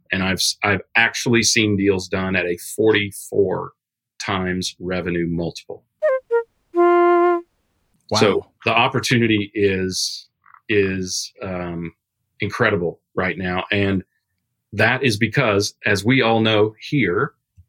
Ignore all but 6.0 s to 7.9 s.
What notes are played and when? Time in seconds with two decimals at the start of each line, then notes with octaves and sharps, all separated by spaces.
6.02 D#5
6.09 C5
6.31 A#4
6.75 F4